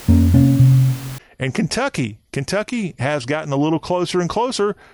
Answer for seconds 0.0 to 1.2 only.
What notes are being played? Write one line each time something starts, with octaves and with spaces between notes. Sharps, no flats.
F2 A#3 C#4
C3 A#3 C#4
C3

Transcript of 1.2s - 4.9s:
And Kentucky, Kentucky has gotten a little closer and closer